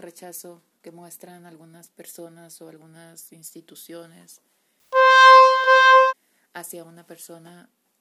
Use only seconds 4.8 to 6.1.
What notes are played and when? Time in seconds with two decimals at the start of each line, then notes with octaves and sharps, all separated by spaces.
4.95 C5
5.66 C5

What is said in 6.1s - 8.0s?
hacia una persona